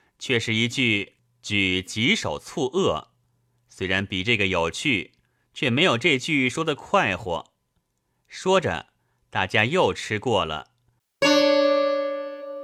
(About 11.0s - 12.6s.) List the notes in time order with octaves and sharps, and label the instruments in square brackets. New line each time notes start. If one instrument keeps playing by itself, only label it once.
[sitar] D4 C#5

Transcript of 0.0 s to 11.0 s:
却是一句举棘手促恶，虽然比这个有趣，却没有这句说的快活。说着，大家又吃过了，